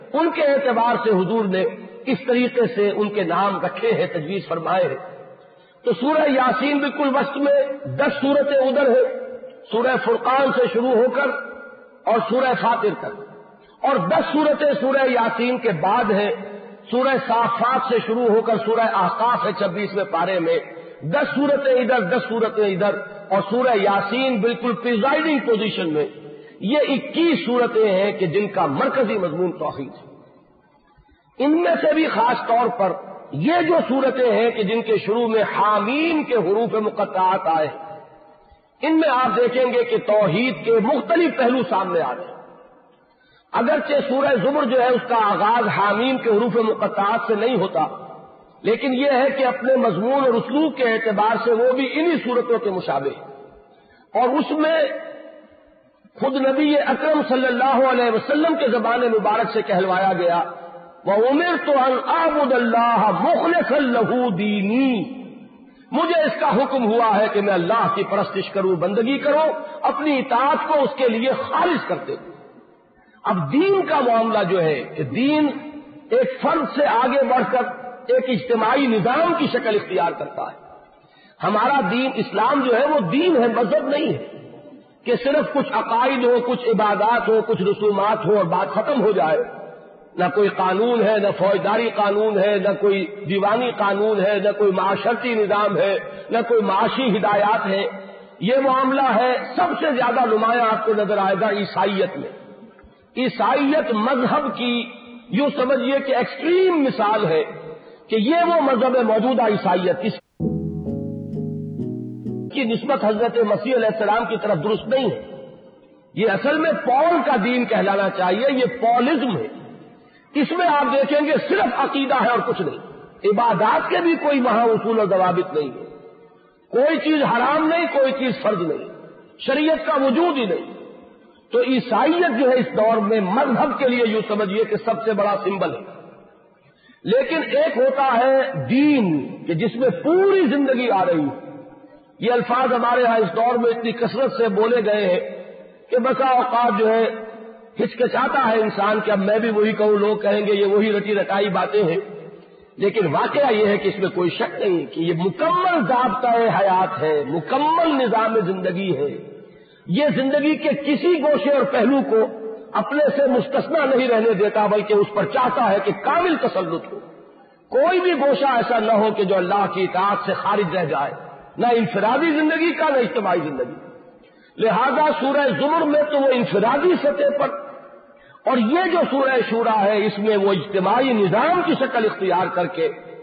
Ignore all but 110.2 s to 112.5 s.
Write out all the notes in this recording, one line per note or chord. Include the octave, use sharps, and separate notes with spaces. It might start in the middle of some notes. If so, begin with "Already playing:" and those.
E2 D#3 G#3
G#2 D#3 A#3 C#4 G#4
G#2 D#3 A#3 C#4 G#4
B2 G#3 B3 D#4 F#4
B2 G#3 B3 D#4 F#4